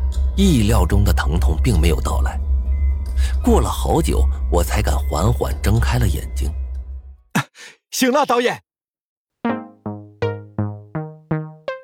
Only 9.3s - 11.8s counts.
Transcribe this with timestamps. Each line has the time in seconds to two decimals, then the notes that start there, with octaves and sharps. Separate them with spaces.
9.45 A#3
9.49 G#2 C4
9.86 G#2
10.22 G#2 A#4
10.58 G#2
10.95 D#3
11.31 D#3
11.68 C5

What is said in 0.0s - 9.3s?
意料中的疼痛并没有到来。过了好久，我才敢缓缓睁开了眼睛。醒了，导演。